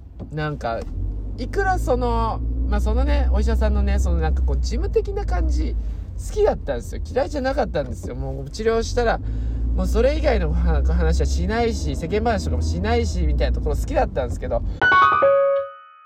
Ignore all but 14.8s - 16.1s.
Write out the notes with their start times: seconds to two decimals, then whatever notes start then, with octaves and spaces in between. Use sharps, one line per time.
14.82 F#6
14.92 C#6
15.02 D#6
15.12 D6
15.22 C#5